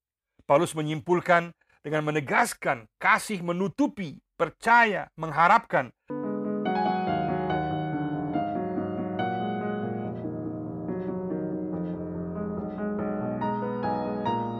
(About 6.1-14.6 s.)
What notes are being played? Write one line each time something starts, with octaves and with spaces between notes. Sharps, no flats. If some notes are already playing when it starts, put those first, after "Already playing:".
Already playing: D3 B3
G#3
G#3
F#3 F#5
G#5
F#3 F#5
D#2 F5
F#3
D#2 F#5
D#2
D3
F1
G#2 F5
F#3
G#2
F#3
A#2 F#5
G#3
G#3
A#2
F1
D#3
D#3
F1
F#3
F#3
D#3
D#3
F2
F1
F1
G#3
B1
G#3
B1
B2
G#3 A#5
B3
B1 G#5
G#3
A#2 A#5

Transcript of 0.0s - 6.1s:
Paulus menyimpulkan dengan menegaskan kasih menutupi percaya, mengharapkan,